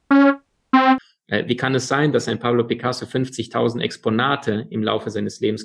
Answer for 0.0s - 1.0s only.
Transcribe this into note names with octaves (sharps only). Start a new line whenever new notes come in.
C#4
C4